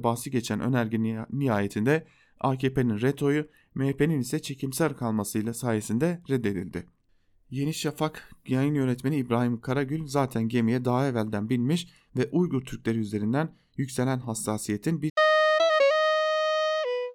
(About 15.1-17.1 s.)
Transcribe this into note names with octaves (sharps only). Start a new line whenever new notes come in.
D#5
E5
D#5
C#5
D#5
B4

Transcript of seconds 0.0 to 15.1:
bahsi geçen önerge nihayetinde AKP'nin retoyu, MHP'nin ise çekimser kalmasıyla sayesinde reddedildi. Yeni Şafak yayın yönetmeni İbrahim Karagül zaten gemiye daha evvelden binmiş ve Uygur Türkleri üzerinden yükselen hassasiyetin bir